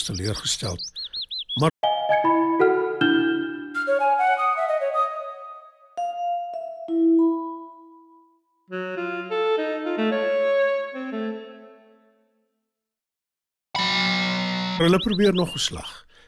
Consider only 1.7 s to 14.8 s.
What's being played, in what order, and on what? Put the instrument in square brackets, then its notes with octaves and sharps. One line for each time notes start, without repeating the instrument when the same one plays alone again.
[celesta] D#5 F5 G#5 G7
D#5 G#5 G#6 C#7
E4 B5
F#4 A4 F#5 F6
D4 E4 F6 G6 E7 G7
[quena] F6
C#5
G#5
F#5
D#6
E5
D#5
C#5
D#6
[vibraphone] F5
E5
E4
B5
[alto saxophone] F#3
F4
A4
D#4
F4
A3
C#5
C4
A3
[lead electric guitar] F#3 B5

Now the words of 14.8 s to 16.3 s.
hulle probeer nog 'n slag